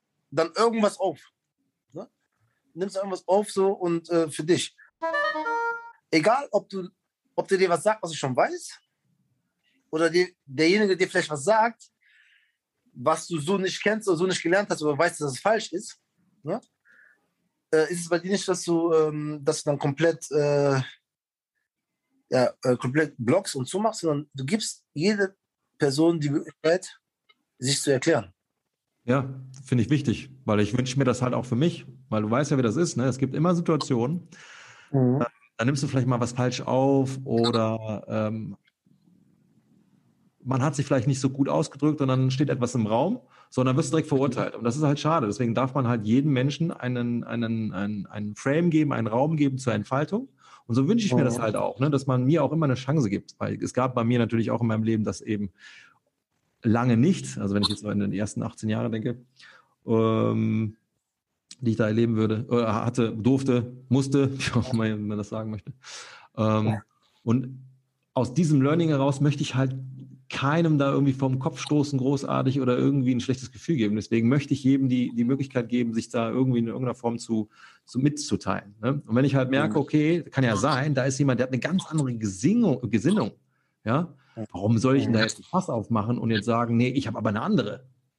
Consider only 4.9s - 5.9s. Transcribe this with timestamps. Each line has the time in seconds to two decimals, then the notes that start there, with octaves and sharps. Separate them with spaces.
5.02 E4
5.13 D5
5.24 D#5
5.34 D#4
5.45 A#4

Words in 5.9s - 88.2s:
Egal, ob du, ob der dir was sagt, was du schon weißt, oder die, derjenige dir vielleicht was sagt, was du so nicht kennst oder so nicht gelernt hast oder weißt, dass es falsch ist, ne? äh, ist es bei dir nicht, dass du, ähm, dass du dann komplett, äh, ja, äh, komplett blockst und zumachst, sondern du gibst jede Person die Möglichkeit, sich zu erklären. Ja, finde ich wichtig, weil ich wünsche mir das halt auch für mich, weil du weißt ja, wie das ist. Ne? Es gibt immer Situationen, mhm. da nimmst du vielleicht mal was falsch auf oder ähm, man hat sich vielleicht nicht so gut ausgedrückt und dann steht etwas im Raum, sondern wirst du direkt verurteilt. Und das ist halt schade. Deswegen darf man halt jedem Menschen einen, einen, einen, einen Frame geben, einen Raum geben zur Entfaltung. Und so wünsche ich mir das mhm. halt auch, ne? dass man mir auch immer eine Chance gibt. Weil es gab bei mir natürlich auch in meinem Leben das eben lange nicht, also wenn ich jetzt in den ersten 18 Jahren denke, ähm, die ich da erleben würde, oder hatte, durfte, musste, wie auch immer man das sagen möchte. Ähm, ja. Und aus diesem Learning heraus möchte ich halt keinem da irgendwie vom Kopf stoßen, großartig oder irgendwie ein schlechtes Gefühl geben. Deswegen möchte ich jedem die, die Möglichkeit geben, sich da irgendwie in irgendeiner Form zu, zu mitzuteilen. Ne? Und wenn ich halt merke, mhm. okay, kann ja sein, da ist jemand, der hat eine ganz andere Gesinnung, Gesinnung ja, Warum soll ich denn da jetzt ein Fass aufmachen und jetzt sagen, nee, ich habe aber eine andere?